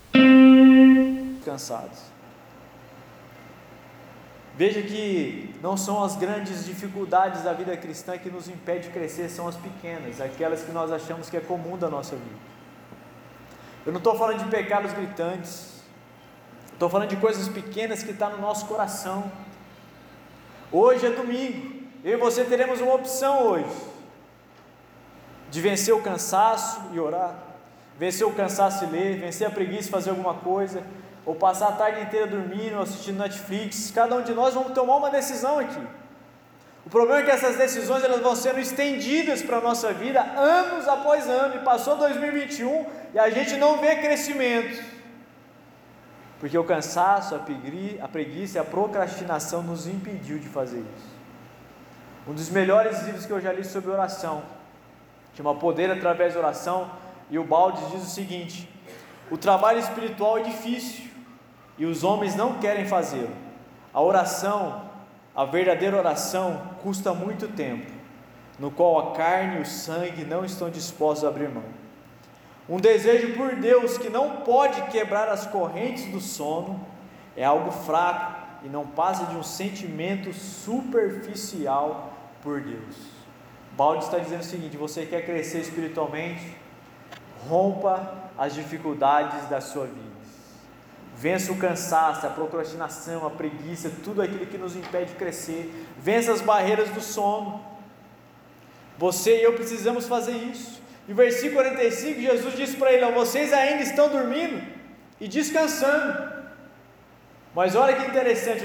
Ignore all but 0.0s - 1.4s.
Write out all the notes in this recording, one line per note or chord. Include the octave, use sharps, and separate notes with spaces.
C4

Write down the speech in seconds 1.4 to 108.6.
cansados? Veja que não são as grandes dificuldades da vida cristã que nos impedem de crescer, são as pequenas, aquelas que nós achamos que é comum da nossa vida. Eu não estou falando de pecados gritantes, estou falando de coisas pequenas que estão tá no nosso coração. Hoje é domingo, eu e você teremos uma opção hoje de vencer o cansaço e orar, vencer o cansaço e ler, vencer a preguiça e fazer alguma coisa, ou passar a tarde inteira dormindo, assistindo Netflix, cada um de nós vamos tomar uma decisão aqui. O problema é que essas decisões elas vão sendo estendidas para a nossa vida anos após ano, e passou 2021 e a gente não vê crescimento, porque o cansaço, a preguiça, a procrastinação nos impediu de fazer isso. Um dos melhores livros que eu já li sobre oração, chama Poder através da Oração, e o Balde diz o seguinte: o trabalho espiritual é difícil e os homens não querem fazê-lo. A oração, a verdadeira oração, custa muito tempo, no qual a carne e o sangue não estão dispostos a abrir mão. Um desejo por Deus que não pode quebrar as correntes do sono é algo fraco e não passa de um sentimento superficial por Deus. Balde está dizendo o seguinte: você quer crescer espiritualmente? Rompa as dificuldades da sua vida. Vença o cansaço, a procrastinação, a preguiça, tudo aquilo que nos impede de crescer. Vença as barreiras do sono. Você e eu precisamos fazer isso. Em versículo 45, Jesus disse para ele: Vocês ainda estão dormindo e descansando. Mas olha que interessante,